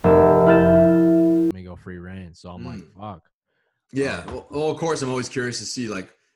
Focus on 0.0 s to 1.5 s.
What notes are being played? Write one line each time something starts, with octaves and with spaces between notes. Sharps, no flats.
F1 A#4 E6
E4 F6 G6 A6 E7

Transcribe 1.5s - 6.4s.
me go free reign. So I'm like, Mm. fuck. yeah. Well, well, of course, I'm always curious to see like